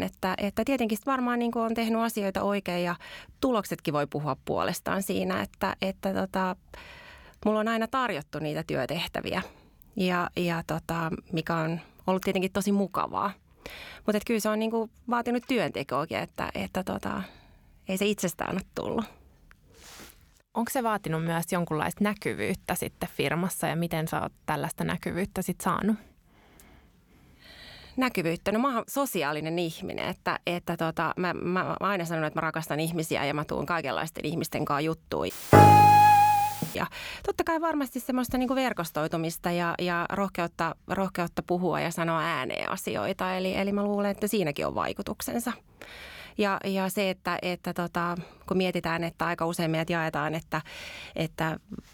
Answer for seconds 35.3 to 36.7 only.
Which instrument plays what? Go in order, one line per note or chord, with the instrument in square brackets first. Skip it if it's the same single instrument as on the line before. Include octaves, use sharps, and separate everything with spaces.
[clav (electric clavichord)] G#1 D3 E5 [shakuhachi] G#5